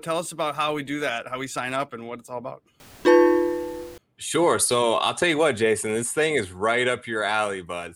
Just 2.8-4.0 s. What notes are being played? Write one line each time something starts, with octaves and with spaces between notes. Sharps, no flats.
D#4 F4 B4 A5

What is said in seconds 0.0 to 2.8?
Tell us about how we do that, how we sign up, and what it's all about.